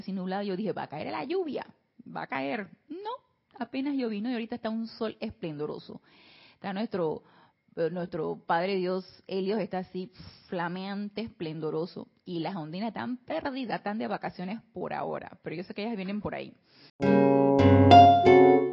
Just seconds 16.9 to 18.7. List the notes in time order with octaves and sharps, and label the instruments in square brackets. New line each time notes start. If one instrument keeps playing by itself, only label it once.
[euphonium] C#3 [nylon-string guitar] G3 A#3
[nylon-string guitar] G2 B2 C4
[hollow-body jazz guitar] F5
[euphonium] C#3 [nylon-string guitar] C4 A4 [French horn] F#4